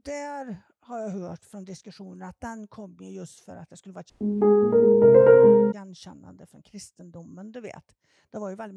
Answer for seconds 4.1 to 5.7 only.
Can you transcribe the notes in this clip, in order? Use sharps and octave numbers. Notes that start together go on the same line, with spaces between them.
G#3
G#3 G#4
A#2
A#4
G#3
C3 A#4
C5
C3 A#4
G#3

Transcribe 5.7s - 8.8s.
igenkännande från kristendomen. Du vet. Det var ju väldigt